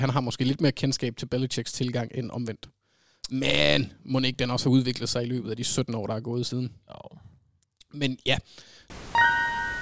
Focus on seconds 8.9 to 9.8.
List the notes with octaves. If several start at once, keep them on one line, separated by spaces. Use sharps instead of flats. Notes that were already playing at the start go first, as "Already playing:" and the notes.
A#5 F#6 G6 A#6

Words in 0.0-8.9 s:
han har måske lidt mere kendskab til Belichicks tilgang end omvendt. Men må ikke den også har udviklet sig i løbet af de 17 år, der er gået siden. Jo. Men ja,